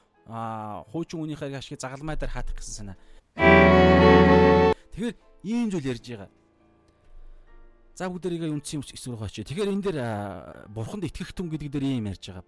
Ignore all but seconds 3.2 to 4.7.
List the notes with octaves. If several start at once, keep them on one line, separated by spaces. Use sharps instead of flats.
E2 D3 F#3 C#4 E4 G4
F#4
F#4 A4
F#4 A4